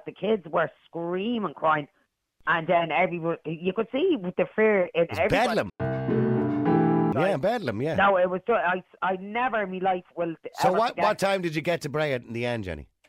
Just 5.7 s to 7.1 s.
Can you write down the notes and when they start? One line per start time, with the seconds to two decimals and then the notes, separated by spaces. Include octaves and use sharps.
5.80 C2
6.08 B2 A3
6.37 G2
6.65 E3 A3 E4 G4